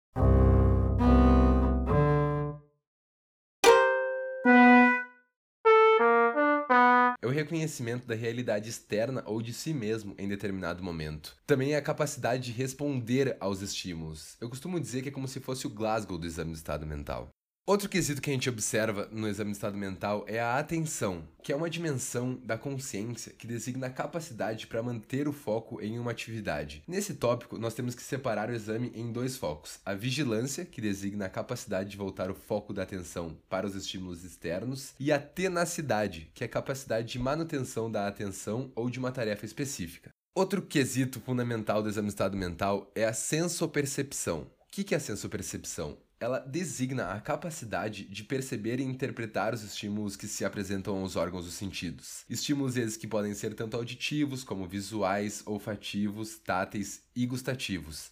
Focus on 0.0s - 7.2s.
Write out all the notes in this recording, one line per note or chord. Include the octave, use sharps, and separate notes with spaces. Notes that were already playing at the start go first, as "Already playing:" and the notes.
G1 C2
C2 B3
D3
G4 A#4 C5
B3 B4
A4
A#3
D4
B3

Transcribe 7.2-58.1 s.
É o reconhecimento da realidade externa ou de si mesmo em determinado momento. Também é a capacidade de responder aos estímulos. Eu costumo dizer que é como se fosse o Glasgow do exame de estado mental. Outro quesito que a gente observa no exame de estado mental é a atenção, que é uma dimensão da consciência que designa a capacidade para manter o foco em uma atividade. Nesse tópico, nós temos que separar o exame em dois focos: a vigilância, que designa a capacidade de voltar o foco da atenção para os estímulos externos, e a tenacidade, que é a capacidade de manutenção da atenção ou de uma tarefa específica. Outro quesito fundamental do exame de estado mental é a sensopercepção. O que é a sensopercepção? Ela designa a capacidade de perceber e interpretar os estímulos que se apresentam aos órgãos dos sentidos. Estímulos esses que podem ser tanto auditivos como visuais, olfativos, táteis e gustativos.